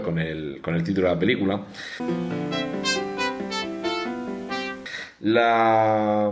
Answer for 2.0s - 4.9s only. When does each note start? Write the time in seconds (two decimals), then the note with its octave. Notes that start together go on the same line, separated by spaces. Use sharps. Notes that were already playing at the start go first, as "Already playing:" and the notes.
Already playing: E3 B3
2.08 F3
2.30 D3
2.52 C4 E5
2.73 G3
2.85 C5
2.95 G4
3.18 C4 B4
3.40 G3
3.51 A4
3.62 E4
3.84 F4 A4
4.05 B3
4.27 G3
4.49 C4 G4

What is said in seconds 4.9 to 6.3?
la...